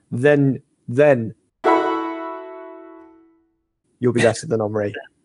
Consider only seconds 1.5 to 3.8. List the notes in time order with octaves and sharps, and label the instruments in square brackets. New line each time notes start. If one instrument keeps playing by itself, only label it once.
[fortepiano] E4 F#4 A4 E5 F#5 B5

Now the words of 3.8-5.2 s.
you'll be better than Omri.